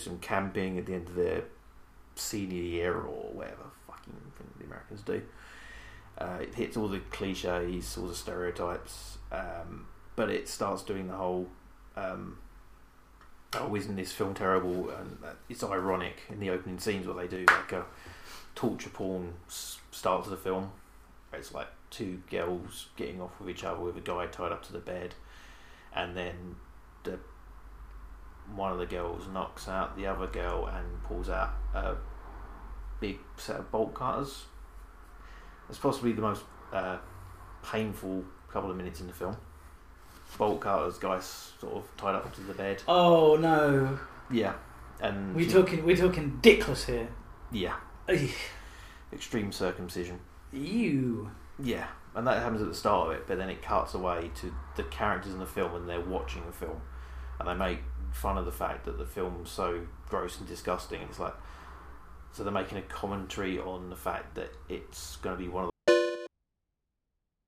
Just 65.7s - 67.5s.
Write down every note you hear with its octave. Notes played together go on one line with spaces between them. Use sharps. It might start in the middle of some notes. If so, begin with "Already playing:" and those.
F4 B4 D5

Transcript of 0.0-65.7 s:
some camping at the end of their senior year or whatever fucking thing the Americans do. Uh, it hits all the cliches, all the stereotypes, um, but it starts doing the whole. Um, oh, isn't this film terrible? And uh, it's ironic in the opening scenes what they do, like a torture porn start to the film. It's like two girls getting off with each other with a guy tied up to the bed, and then the one of the girls knocks out the other girl and pulls out a big set of bolt cutters. It's possibly the most uh, painful couple of minutes in the film. Bolt cutters, guys sort of tied up to the bed. Oh no, Yeah, and we're talking we're talking dickless here. yeah, Ugh, extreme circumcision. Ew. Yeah, and that happens at the start of it, but then it cuts away to the characters in the film and they're watching the film, and they make fun of the fact that the film's so gross and disgusting. It's like, so they're making a commentary on the fact that it's going to be one of